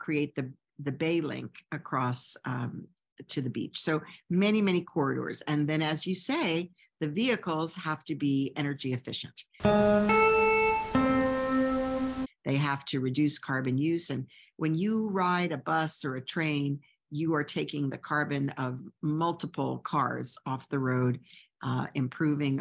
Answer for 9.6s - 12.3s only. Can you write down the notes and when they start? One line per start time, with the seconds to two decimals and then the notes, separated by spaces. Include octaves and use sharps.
9.65 G#3
10.09 A4
10.95 C4